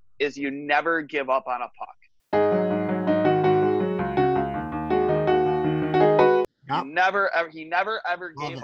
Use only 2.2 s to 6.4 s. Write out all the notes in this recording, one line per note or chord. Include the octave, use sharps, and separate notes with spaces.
G#2 D#4 G#4
F#3
G#2
F#3
G#2 D#4
D#3 F#4
G#2 F#4
G#3
F#3
C#2
C#3 F#4
C#2
D#2
D#2
G#3 F#4
D#3 D#4
D#2 F#4
D#2
D#3
D#3
F#4
G#3 D#4 G#4
G#3 F#4 B4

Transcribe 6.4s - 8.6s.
Yep. You never ever he never ever Love gave it.